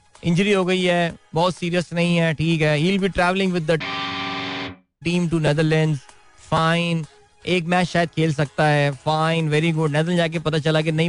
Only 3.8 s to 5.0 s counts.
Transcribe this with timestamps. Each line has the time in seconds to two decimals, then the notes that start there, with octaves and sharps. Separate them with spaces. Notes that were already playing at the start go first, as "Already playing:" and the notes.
3.81 F#2 G4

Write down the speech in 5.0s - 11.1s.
team to Netherland fine एक मैच शायद खेल सकता है। फाइन वेरी गुड नेदरलैंड जाके पता चला कि नहीं,